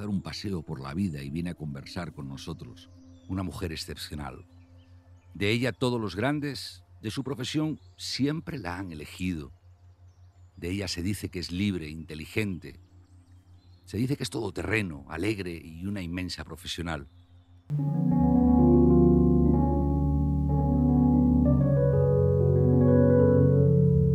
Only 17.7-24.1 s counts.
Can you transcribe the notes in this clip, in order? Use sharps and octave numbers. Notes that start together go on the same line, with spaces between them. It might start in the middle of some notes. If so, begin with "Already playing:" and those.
Already playing: D3
C#4
F3
B3
D2 C#4
B3
D2 B3
C#4
D3 F4
F#4
F3
F4
D2
D2
D4
D3 C#4
F#3
D2
D2
D3 C#4
B3
F#3 B3
B3
D2 C#4
D4
D2
C#3 D5
C#5
F#3
B4
F#2 G#4
F#2
C#3 F#4
B3
F#3
C#4
C#5
F#2 B4
F#2 B4
A4
C#3
F3
D2